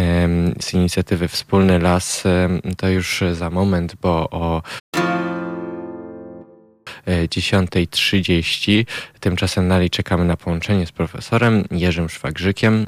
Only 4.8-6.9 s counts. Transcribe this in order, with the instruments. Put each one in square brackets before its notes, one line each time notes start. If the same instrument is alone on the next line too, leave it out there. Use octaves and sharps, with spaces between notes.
[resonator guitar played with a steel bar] F2 A2 F3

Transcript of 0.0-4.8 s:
z inicjatywy Wspólny Las to już za moment, bo o